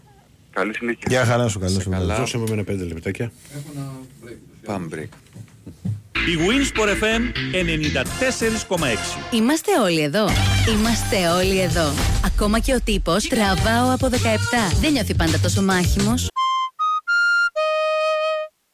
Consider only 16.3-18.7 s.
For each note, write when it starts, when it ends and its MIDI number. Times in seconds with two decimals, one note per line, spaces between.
16.36 16.64 84
16.79 16.98 87
17.07 17.47 89
17.56 18.42 75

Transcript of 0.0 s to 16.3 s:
Καλή συνέχεια. Γεια χαρά σου, καλό σου. καλά. Δώσε μου εμένα πέντε λεπτάκια. Πάμε break. Η Winsport FM 94,6. Είμαστε όλοι εδώ. Είμαστε όλοι εδώ. Ακόμα και ο τύπος τραβάω από 17. Δεν νιώθει πάντα τόσο μάχημος.